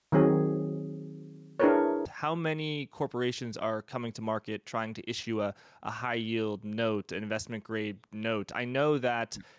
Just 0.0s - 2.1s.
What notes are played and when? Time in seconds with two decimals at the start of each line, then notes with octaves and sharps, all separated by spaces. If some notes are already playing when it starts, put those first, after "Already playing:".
0.12 D#3 F#3 C4 G#4 C#5
1.59 D4 E4 G#4 A#4 B4 C#5